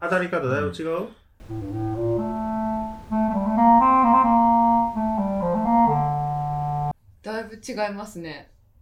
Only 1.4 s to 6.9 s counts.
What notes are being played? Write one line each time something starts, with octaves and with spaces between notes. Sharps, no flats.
A2
G2
A2
A#2
A3
A3
A3
G3
A3
A#3
C4
A#3
C4
A#3
A3
G3
F3
A3
A#3
D3